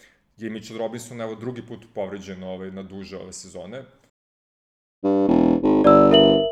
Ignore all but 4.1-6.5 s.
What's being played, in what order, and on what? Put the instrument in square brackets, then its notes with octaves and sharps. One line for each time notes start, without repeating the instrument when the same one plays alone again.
[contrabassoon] G2
E1
G#1
[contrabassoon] G1 [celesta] D5 E6
[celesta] A#4 E5 F#7